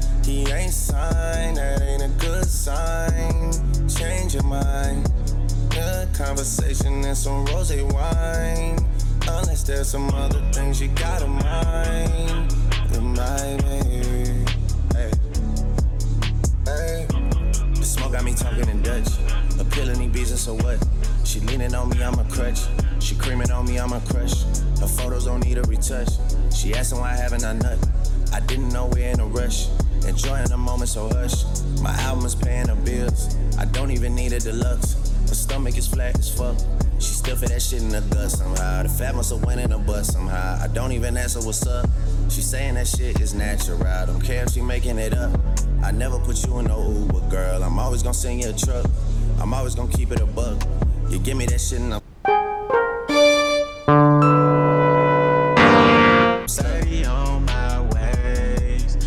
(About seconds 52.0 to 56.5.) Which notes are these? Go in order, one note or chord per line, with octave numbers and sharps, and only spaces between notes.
G#4 G5
A#4 C5
D4 D5 D6
D3
B1 B4 E6
E2 G2 F3 A#3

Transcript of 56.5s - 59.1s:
30 on my ways.